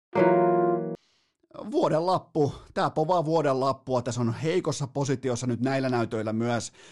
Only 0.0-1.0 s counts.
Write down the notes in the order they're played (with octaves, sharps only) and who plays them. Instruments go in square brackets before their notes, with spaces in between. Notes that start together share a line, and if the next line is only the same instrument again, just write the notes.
[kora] E3 F#3 A#3 [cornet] F4